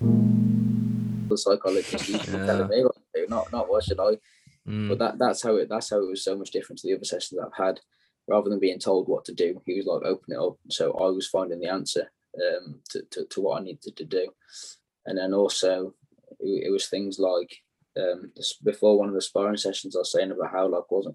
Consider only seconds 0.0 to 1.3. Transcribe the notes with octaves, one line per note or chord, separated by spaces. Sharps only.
A#2 E3 G#3 A#3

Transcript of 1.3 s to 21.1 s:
the psychologist. You should be Yeah. telling me what to do, not not what should I." Mm, But that that's how it that's how it was so much different to the other sessions I've had. Rather than being told what to do, he was like, "Open it up." So I was finding the answer um, to, to to what I needed to do, and then also it, it was things like um, before one of the sparring sessions, I was saying about how like I wasn't